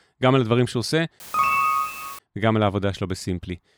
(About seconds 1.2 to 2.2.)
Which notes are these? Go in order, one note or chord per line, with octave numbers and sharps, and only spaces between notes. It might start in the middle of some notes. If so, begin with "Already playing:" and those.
C#6 D#6 E7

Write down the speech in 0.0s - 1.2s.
גם על הדברים שהוא עושה